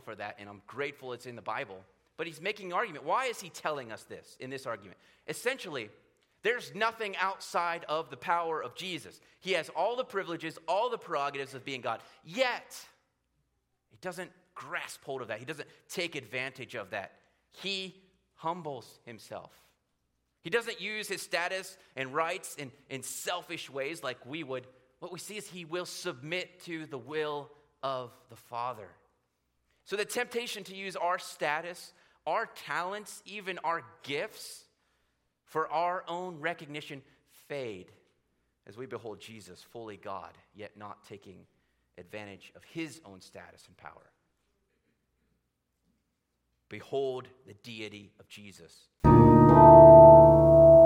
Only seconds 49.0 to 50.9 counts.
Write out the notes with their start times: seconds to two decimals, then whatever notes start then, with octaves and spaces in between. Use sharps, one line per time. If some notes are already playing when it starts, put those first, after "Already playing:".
49.05 D2 A#2 D#4 D5
49.49 E3 A3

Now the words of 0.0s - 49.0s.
for that, and I'm grateful it's in the Bible. But he's making an argument. Why is he telling us this in this argument? Essentially, there's nothing outside of the power of Jesus. He has all the privileges, all the prerogatives of being God. Yet, he doesn't grasp hold of that. He doesn't take advantage of that. He humbles himself. He doesn't use his status and rights in, in selfish ways like we would. What we see is he will submit to the will of the Father. So the temptation to use our status, our talents, even our gifts for our own recognition fade as we behold Jesus, fully God, yet not taking advantage of his own status and power. Behold the deity of Jesus.